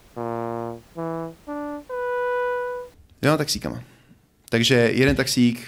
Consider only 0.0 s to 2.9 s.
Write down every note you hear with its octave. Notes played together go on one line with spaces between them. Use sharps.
A#2
E3
D4
B4